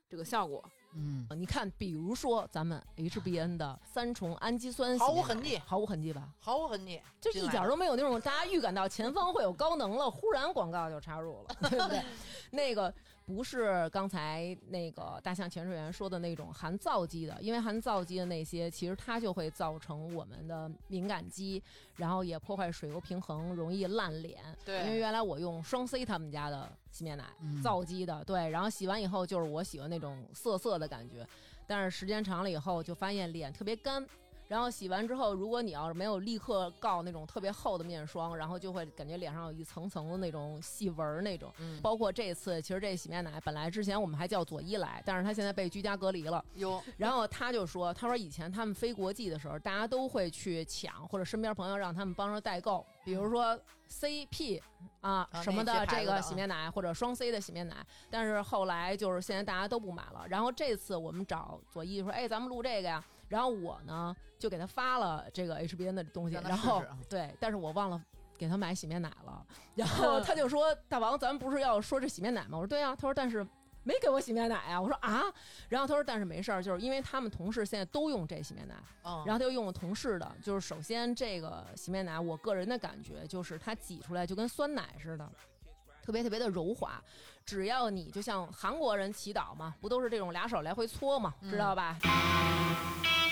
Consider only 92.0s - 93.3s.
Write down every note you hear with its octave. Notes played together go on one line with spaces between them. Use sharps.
F2 E3 F3 C6
E4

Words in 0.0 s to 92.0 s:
这个效果。嗯，你看，比如说咱们 HBN 的三重氨基酸毫无痕迹毫无痕迹吧？毫无痕迹，就一点都没有那种大家预感到前方会有高能了，忽然广告就插入了，对不对？那个不是刚才那个大象潜水员说的那种含皂基的，因为含皂基的那些，其实它就会造成我们的敏感肌，然后也破坏水油平衡，容易烂脸。对因为原来我用双 C 他们家的洗面奶，嗯皂基的，对，然后洗完以后就是我喜欢那种涩涩的感觉，但是时间长了以后就发现脸特别干。然后洗完之后，如果你要是没有立刻告那种特别厚的面霜，然后就会感觉脸上有一层层的那种细纹儿那种。嗯包括这次，其实这洗面奶本来之前我们还叫左一来，但是他现在被居家隔离了。有然后他就说，他说以前他们飞国际的时候，大家都会去抢，或者身边朋友让他们帮着代购，比如说 CP 啊啊什么的这个洗面奶，或者双 C 的洗面奶。但是后来就是现在大家都不买了。然后这次我们找左一说，哎，咱们录这个呀。然后我呢就给他发了这个 HBN 的东西，然后对，但是我忘了。给他买洗面奶了，然后 他就说：“大王，咱们不是要说这洗面奶吗？”我说：“对啊。”他说：“但是没给我洗面奶啊。我说啊，然后他说但是没事儿，就是因为他们同事现在都用这洗面奶，嗯，然后他就用了同事的，就是首先这个洗面奶，我个人的感觉就是它挤出来就跟酸奶似的。特别特别的柔滑，只要你就像韩国人祈祷嘛，不都是这种俩手来回搓嘛，知道吧？